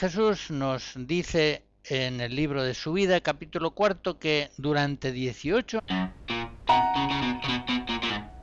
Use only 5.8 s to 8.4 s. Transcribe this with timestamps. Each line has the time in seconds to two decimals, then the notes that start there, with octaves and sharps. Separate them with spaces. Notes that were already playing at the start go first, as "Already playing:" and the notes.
5.90 F#2
6.30 A#2
6.69 B2 F#5 A#5
6.96 C#3
7.11 C#3
7.22 B2
7.44 C#3
7.49 B2
7.69 B2
7.89 A#2
8.03 A#2
8.09 G#2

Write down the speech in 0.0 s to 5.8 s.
Jesús nos dice en el libro de su vida, capítulo cuarto, que durante 18